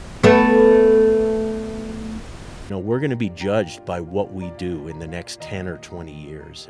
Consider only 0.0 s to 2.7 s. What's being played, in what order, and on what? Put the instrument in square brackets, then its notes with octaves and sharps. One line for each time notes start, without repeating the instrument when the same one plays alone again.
[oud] A3 B3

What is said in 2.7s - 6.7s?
know, we're going to be judged by what we do in the next 10 or 20 years.